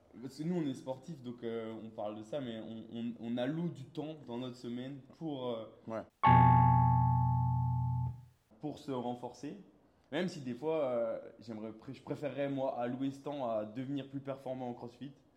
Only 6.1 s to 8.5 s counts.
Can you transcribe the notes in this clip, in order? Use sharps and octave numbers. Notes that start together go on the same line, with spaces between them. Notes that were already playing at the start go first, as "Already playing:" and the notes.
F2 B2 G#5 A5 C#6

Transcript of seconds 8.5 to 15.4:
pour se renforcer. Même si des fois, euh, j'aimerais, je préférerais, moi, allouer ce temps à devenir plus performant en crossfit.